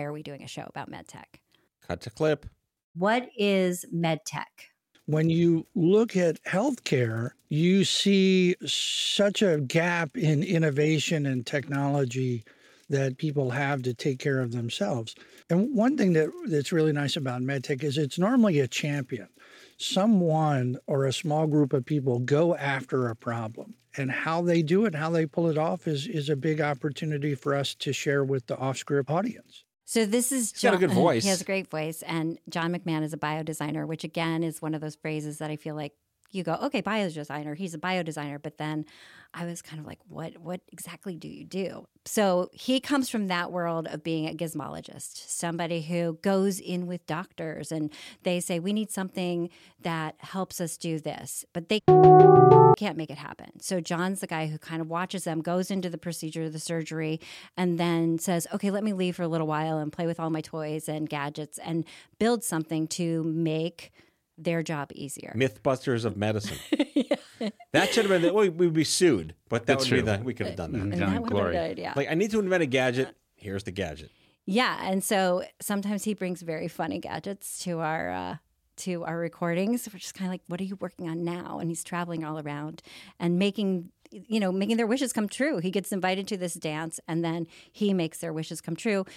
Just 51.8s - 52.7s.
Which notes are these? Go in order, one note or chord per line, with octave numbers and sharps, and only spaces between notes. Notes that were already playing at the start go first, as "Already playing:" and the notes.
D#3 F#4
D#3 F#4
D#3 G4
C3
C3 A4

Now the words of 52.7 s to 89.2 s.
can't make it happen. So John's the guy who kind of watches them, goes into the procedure, the surgery, and then says, okay, let me leave for a little while and play with all my toys and gadgets and build something to make their job easier. Mythbusters of medicine. That should have been. Well, we'd be sued, but that That's would true. be the. We could have done that. And John that would have Glory. been a good idea. Like, I need to invent a gadget. Here's the gadget. Yeah, and so sometimes he brings very funny gadgets to our uh, to our recordings. We're just kind of like, "What are you working on now?" And he's traveling all around and making you know making their wishes come true. He gets invited to this dance, and then he makes their wishes come true,